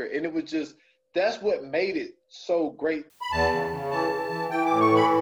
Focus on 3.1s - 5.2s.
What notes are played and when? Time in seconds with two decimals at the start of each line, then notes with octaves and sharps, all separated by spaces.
3.21 B5
3.31 E2 A5
3.52 C#3
3.72 C#3
3.91 E3 A5
4.11 E3
4.31 E3
4.51 E3 G5
4.66 D6
4.71 A2
4.81 C#6
4.91 E3
4.96 B5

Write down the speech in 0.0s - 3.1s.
and it was just that's what made it so great